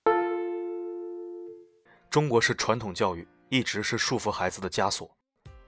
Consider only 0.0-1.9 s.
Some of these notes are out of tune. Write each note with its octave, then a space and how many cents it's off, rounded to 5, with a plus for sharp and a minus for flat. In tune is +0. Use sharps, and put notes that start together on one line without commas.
F4 +0 A4 +0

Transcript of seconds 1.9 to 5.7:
中国式传统教育一直是束缚孩子的枷锁。